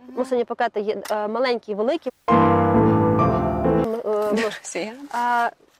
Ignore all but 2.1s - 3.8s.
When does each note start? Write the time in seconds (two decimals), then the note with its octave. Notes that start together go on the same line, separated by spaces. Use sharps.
2.28 G2 E3 A#3 C6
2.74 A1 G2 E3 A3
3.19 D2 C3 F3 A3 C4 D6
3.64 E3 A3 C4